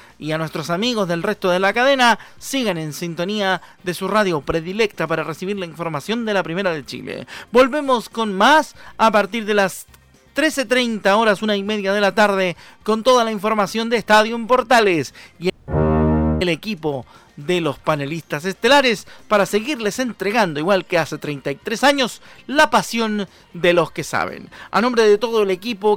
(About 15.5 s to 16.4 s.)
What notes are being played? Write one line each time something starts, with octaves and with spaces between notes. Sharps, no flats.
D#2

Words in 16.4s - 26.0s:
el equipo de los panelistas estelares para seguirles entregando, igual que hace 33 años, la pasión de los que saben. A nombre de todo el equipo